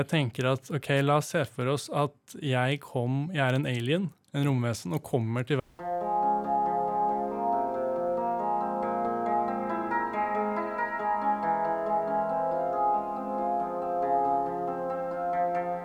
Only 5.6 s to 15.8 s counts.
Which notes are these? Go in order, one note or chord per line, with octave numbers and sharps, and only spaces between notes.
F3
G#3
C#4
C#3
F3
G#3
F3
A#3
C3
C3
F3
A#3
G#3
C4
A#2
A#2
G#3
C4
E4
A#4
G#3
G#3
E4
A#4
G#3
C#4
E3
E3
G#3
C#4
C4
F4
G#4
G#3
C4
F4
F3
C4
C#3
C#3
F3
C4
C4
F4
F3
F3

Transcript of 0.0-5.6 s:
jeg tenker at ok, la oss se for oss at jeg kom, jeg er en alien, en romvesen, og kommer til